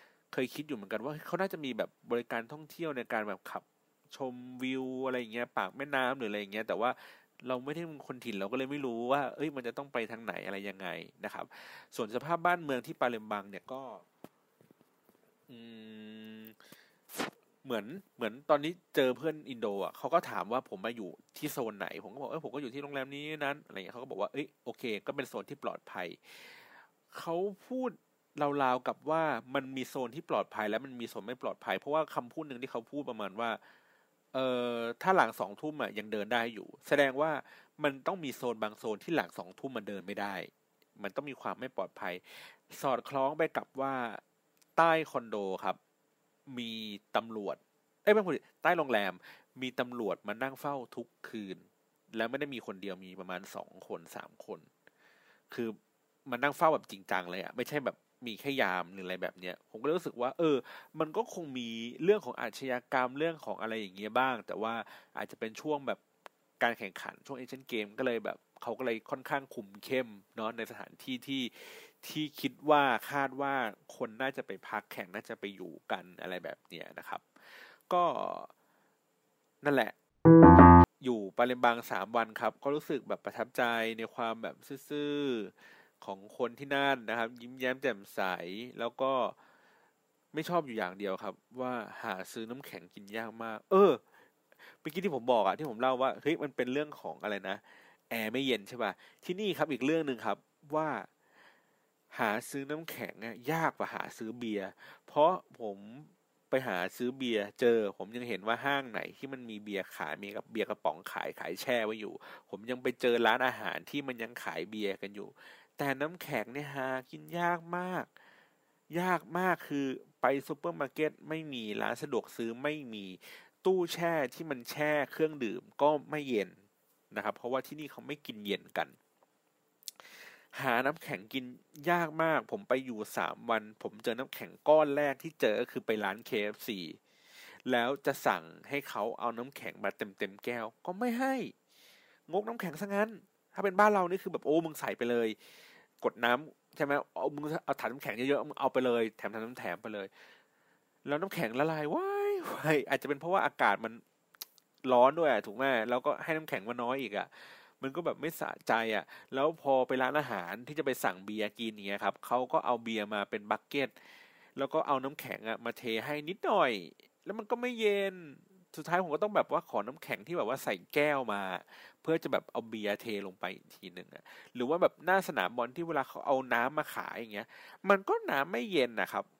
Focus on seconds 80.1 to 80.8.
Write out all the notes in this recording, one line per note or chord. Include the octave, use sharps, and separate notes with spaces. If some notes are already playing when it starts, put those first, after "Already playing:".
E3
F2
F2